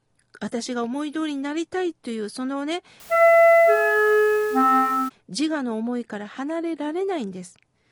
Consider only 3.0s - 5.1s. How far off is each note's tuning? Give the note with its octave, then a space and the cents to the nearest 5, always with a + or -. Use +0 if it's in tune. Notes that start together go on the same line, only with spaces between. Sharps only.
E5 +30
G#4 +40
C4 +5